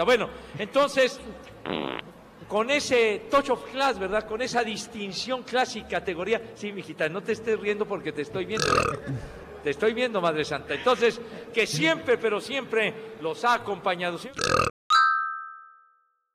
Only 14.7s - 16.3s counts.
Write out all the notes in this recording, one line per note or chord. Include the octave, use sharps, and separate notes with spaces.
D#6 E6 G6